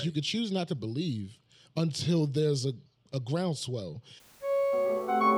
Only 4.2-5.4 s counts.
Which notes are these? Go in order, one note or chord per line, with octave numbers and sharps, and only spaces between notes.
C#5
B2
A3 G4
C4 F#5
C#3 G3 E4 C#6